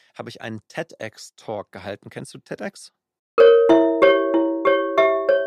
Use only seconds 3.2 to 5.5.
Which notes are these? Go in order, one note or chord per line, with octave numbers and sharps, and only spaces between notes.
A#4 C#5
E4 E5
G4 C#5
E4
G4 C#5
G4 E5
C#5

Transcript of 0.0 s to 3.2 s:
habe ich einen TEDx-Talk gehalten. Kennst du TEDx?